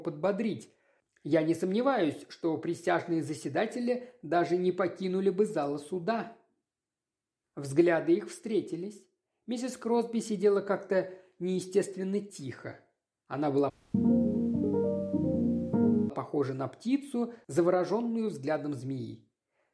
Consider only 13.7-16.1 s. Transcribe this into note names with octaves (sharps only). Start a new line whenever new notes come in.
F2 D#3 A#3
A#3
C4
G#3
A#3
G2 D#3 D4
G#4
A#4
D5
F2 D3 D#4
C4
A#3
C4
G#2 D#3 A#3
G#3
G#3